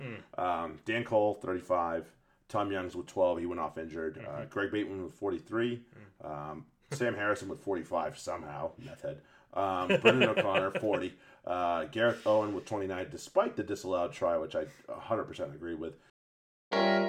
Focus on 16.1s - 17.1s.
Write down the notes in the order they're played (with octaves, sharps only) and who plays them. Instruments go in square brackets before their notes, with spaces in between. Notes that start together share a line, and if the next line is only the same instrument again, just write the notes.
[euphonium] G3 [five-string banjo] C#4 [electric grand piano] F4 A#4 [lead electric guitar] E5